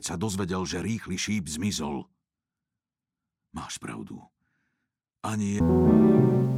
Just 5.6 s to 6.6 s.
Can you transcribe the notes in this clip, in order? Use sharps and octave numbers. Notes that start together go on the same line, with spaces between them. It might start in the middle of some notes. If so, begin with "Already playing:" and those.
Already playing: E2
F#3
D#3 G3 A3
F#3
C3
C3